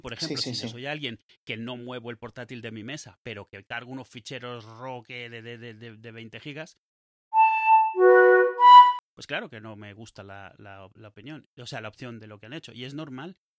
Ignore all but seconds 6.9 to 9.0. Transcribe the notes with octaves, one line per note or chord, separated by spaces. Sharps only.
A5
F#4 B4
B5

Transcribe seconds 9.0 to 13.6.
pues claro que no me gusta la, la, la opinión, o sea, la opción de lo que han hecho. Y es normal,